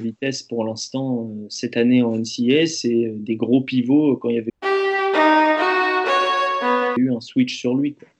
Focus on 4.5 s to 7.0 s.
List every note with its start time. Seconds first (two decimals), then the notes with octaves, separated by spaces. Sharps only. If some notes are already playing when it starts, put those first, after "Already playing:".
4.63 G4
5.14 D#4
5.58 F#4
6.06 C#5
6.61 B3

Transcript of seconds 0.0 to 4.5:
vitesse pour l'instant cette année en NCA, c'est des gros pivots quand il y avait